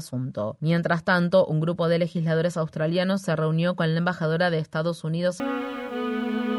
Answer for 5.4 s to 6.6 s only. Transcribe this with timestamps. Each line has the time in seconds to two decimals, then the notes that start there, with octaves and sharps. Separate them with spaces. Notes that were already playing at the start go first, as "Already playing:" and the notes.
Already playing: B3 C#4
5.90 A3 B3